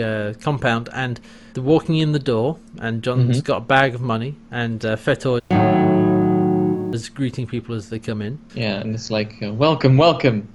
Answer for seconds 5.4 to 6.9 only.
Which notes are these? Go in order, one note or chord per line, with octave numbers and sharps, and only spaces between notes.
A2 D#3 F#3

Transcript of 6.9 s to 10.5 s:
is greeting people as they come in. Yeah, and it's like, uh, welcome, welcome.